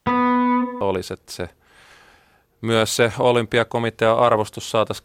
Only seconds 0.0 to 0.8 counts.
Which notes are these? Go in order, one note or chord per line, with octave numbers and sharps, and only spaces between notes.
B3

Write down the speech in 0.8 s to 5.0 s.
olisi, että se myös se olympiakomitean arvostus saataisiin